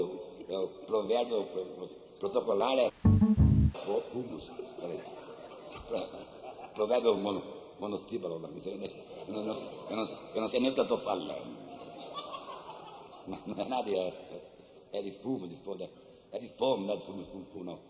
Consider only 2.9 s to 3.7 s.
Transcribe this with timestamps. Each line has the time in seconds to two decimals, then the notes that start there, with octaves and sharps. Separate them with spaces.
3.05 G1 G2 D3 A3
3.21 G#3 A3
3.37 D#1 D2 G#2 C3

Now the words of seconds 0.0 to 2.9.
Eu, é o provérbio pro- protocolar é.